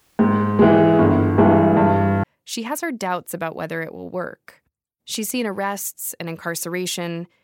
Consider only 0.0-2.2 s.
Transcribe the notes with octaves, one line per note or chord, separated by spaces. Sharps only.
G#2
E3 G#3
G1
G2 E3 G#3
G2